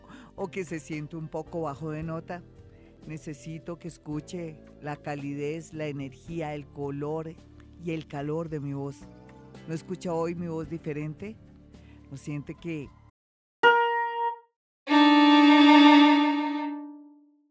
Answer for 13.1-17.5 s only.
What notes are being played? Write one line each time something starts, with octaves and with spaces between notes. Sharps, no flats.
A#4
D4 D#4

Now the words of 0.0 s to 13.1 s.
o, que se siente un poco bajo de nota, necesito que escuche la calidez, la energía, el color y el calor de mi voz ¿No escucha hoy mi voz diferente? ¿No siente que